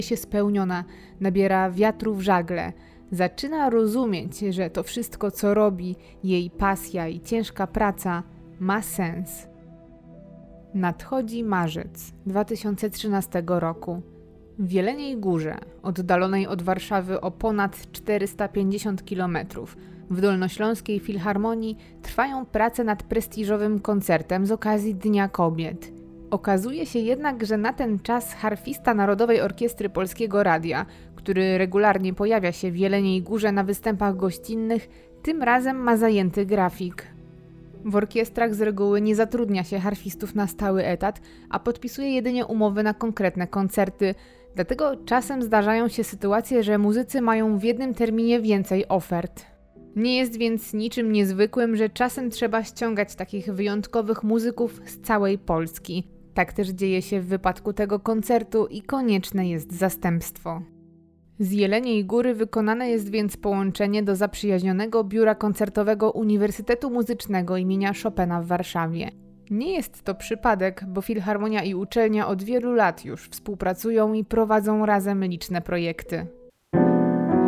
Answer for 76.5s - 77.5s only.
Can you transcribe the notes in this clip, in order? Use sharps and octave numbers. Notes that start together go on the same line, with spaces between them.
C3 F3 G#3 B3 D4
F#3 B3 E4